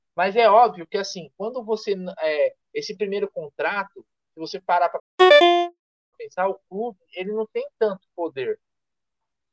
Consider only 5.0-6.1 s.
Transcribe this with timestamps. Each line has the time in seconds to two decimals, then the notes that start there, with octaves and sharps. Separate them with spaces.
5.19 F#4
5.30 D5
5.41 F4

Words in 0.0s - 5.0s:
Mas é óbvio que assim, quando você é, esse primeiro contrato, se você parar para